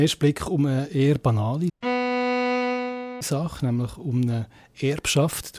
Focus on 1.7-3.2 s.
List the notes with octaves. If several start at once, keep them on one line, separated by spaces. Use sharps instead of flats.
B3